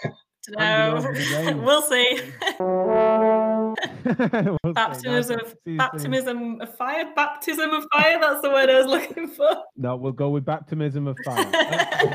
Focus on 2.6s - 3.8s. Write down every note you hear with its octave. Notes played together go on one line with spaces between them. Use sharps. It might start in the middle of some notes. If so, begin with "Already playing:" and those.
Already playing: F#3
A3
A3